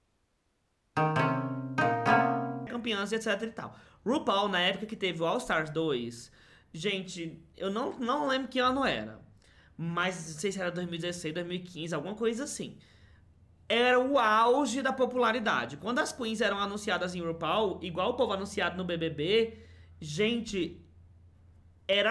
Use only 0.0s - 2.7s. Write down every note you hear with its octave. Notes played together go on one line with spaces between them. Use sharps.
D#3
C3 C#4
A#2 D#4
C3 A#3 B3 C#4